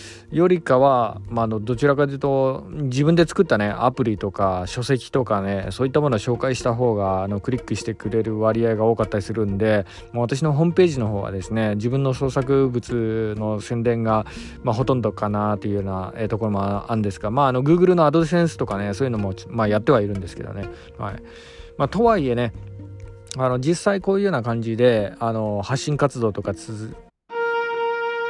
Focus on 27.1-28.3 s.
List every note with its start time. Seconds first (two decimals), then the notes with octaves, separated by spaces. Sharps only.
27.32 A#4
27.78 A#4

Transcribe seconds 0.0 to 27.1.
よりかは、まあ、のどちらかというと自分で作ったねアプリとか書籍とかねそういったものを紹介した方があのクリックしてくれる割合が多かったりするんで、まあ、私のホームページの方はですね自分の創作物の宣伝が、まあ、ほとんどかなというような、えー、ところもあるんですが、まあ、あの Google のアドセンスとかねそういうのも、まあ、やってはいるんですけどね。はいまあ、とはいえねあの実際こういうような感じであの発信活動とかつ